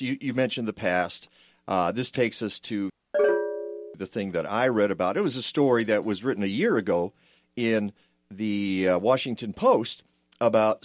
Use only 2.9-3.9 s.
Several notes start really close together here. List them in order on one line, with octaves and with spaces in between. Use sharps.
D5 G#4 C#5 F4